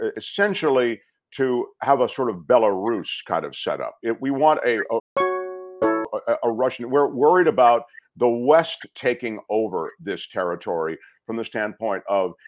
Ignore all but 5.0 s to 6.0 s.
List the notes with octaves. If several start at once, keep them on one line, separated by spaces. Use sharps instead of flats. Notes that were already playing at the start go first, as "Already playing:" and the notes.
F#4 C#5 C#6
E4 A4 C#5